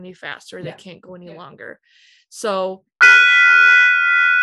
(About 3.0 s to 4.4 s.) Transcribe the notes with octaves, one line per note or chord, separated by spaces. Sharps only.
F6 F#6 B6 D#7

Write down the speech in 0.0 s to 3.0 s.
any faster, they Yeah. can't go any Yeah. longer. So